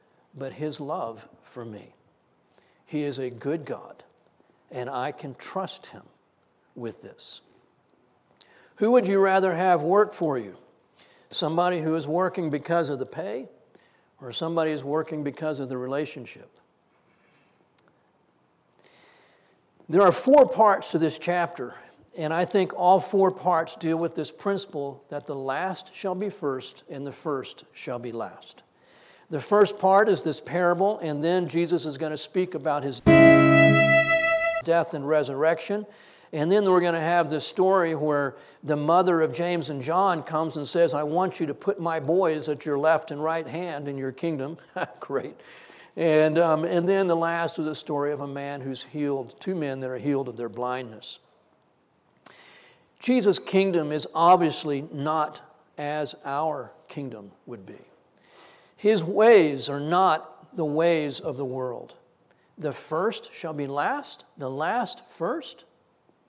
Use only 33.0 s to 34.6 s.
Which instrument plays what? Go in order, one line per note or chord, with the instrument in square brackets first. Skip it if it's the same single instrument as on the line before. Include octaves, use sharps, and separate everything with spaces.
[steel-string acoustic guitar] C#3 G#3 E4 [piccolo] E5